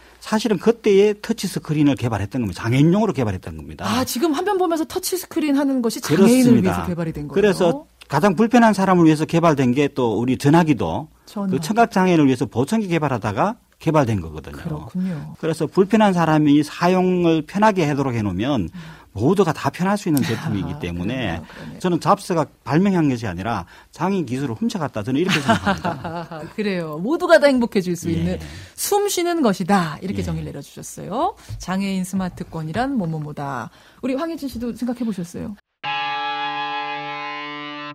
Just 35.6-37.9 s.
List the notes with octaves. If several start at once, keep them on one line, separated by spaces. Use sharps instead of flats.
D3 G#5